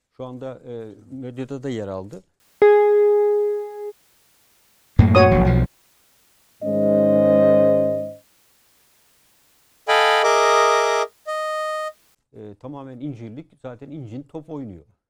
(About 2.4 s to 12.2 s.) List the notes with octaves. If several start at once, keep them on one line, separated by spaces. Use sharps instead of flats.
G#4
F#2 A2 A#3
F#4 C#5 D#6
D#1 A#1 F#3
B1 B2 F3
G#2 D#3 G#3 C#4 C5 D#5
A4 D#5 F5 G5 G#5 B5
G#4 A#4 D#5 E5 D6
D#5